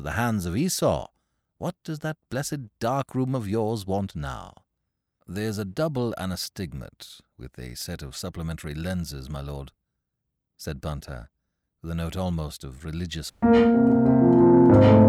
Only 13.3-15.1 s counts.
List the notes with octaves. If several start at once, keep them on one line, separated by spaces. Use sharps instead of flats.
A#3
A#3
C3
C3
C3
F3
F3
C3
G#2
A3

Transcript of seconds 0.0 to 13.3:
are the hands of Esau. What does that blessed dark room of yours want now? There's a double anastigmat, with a set of supplementary lenses, my lord, said Bunter, with a note almost of religious